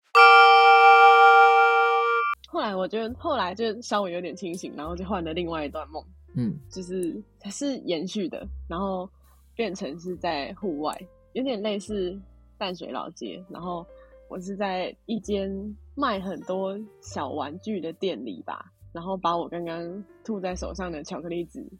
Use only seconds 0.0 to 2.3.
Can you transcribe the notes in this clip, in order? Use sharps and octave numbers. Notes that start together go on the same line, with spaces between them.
A#4 G5 D6 F6 D7